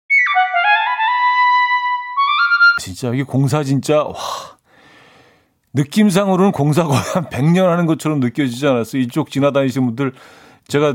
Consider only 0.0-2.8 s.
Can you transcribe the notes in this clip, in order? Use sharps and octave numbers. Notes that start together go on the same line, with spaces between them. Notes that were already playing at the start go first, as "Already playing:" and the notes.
C#7
B6
D6
F#5
F5
G#5
A5
B5
A5
B5
C#6
D6
F6
F6
F6